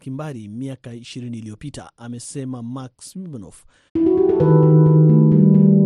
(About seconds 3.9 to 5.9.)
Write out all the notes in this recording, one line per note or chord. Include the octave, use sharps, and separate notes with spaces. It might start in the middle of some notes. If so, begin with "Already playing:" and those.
E4
F#4
G4
A4
D#3 B4
D#3
D#3
A3
G3
G3